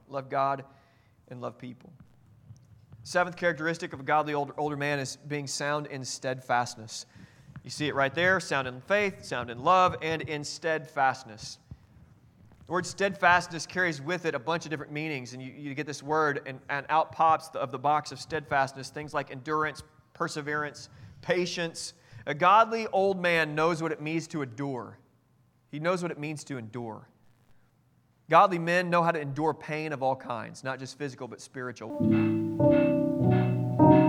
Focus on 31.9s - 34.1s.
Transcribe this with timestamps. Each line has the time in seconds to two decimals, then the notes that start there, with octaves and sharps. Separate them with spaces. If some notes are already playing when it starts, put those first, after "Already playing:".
Already playing: D4
32.00 A2 E3
32.59 C3 E3 D4
33.19 B2 F#3
33.79 C#3 F#3 D#4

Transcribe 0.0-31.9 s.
Love God and love people. Seventh characteristic of a godly older, older man is being sound in steadfastness. You see it right there sound in faith, sound in love, and in steadfastness. The word steadfastness carries with it a bunch of different meanings, and you, you get this word, and, and out pops the, of the box of steadfastness things like endurance, perseverance, patience. A godly old man knows what it means to endure, he knows what it means to endure. Godly men know how to endure pain of all kinds, not just physical, but spiritual.